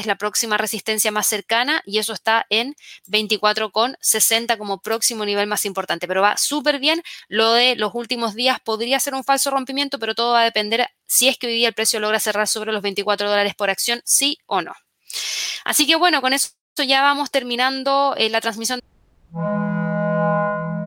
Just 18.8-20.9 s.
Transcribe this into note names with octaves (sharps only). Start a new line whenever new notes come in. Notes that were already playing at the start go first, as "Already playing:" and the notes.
E3 G#3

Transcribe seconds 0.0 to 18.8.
es la próxima resistencia más cercana, y eso está en 24,60 como próximo nivel más importante. Pero va súper bien. Lo de los últimos días podría ser un falso rompimiento, pero todo va a depender si es que hoy día el precio logra cerrar sobre los 24 dólares por acción, sí o no. Así que bueno, con eso ya vamos terminando eh, la transmisión